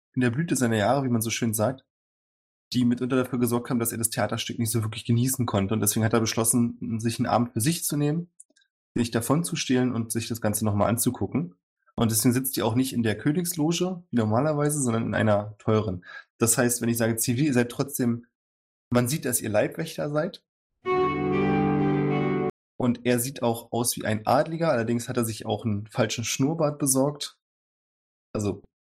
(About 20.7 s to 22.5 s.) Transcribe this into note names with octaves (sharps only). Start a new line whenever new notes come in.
E2 D3 G3 B3 F#4
G4
G4
F#4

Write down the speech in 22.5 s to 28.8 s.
Und er sieht auch aus wie ein Adliger, allerdings hat er sich auch einen falschen Schnurrbart besorgt. Also